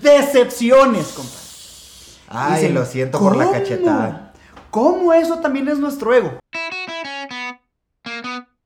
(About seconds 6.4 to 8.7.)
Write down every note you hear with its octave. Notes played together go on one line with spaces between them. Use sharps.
E4
F#4
E4
C#4
B3
A#3
B3